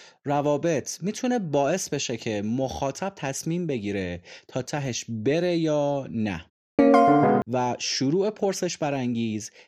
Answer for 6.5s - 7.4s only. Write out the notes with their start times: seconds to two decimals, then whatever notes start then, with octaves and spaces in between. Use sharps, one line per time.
6.79 A#3 C#4
6.94 F5 C6
7.08 D3
7.23 B2 G#3 B3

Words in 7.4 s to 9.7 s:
و شروع پرسش برانگیز